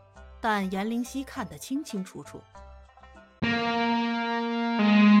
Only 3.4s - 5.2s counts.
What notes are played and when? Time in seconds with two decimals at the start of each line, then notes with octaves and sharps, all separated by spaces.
3.43 A#3
4.79 G#3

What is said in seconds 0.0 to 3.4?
但颜灵溪看得清清楚楚。